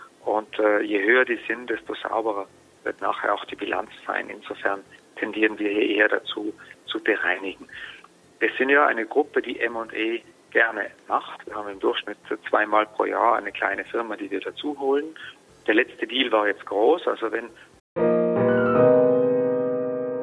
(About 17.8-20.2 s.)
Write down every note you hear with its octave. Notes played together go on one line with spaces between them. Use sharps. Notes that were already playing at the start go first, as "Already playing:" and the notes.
F3 A#3 D#4
A#2 G3 B3 D#4
F#6
F6
E6
C3 D#3 G#3 B3 D#4 D#6